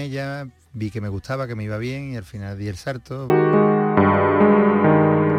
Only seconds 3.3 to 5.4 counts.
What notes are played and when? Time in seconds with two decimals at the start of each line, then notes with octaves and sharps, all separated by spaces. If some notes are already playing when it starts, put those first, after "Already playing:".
Already playing: D#3 G#3 F#4 G4
3.54 G#3
3.97 G2
4.40 G#3
4.84 D#3